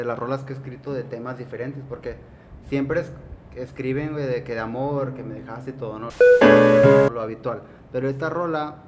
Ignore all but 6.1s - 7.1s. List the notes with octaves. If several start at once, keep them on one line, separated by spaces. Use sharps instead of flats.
B4
B2 A3 D4 G#4 B4 C#5
C#3 G#3